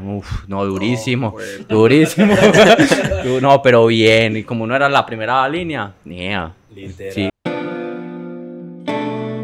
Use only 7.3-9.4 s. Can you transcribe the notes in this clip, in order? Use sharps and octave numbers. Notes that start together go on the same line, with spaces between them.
F3 B3 D4
B2 A3 D4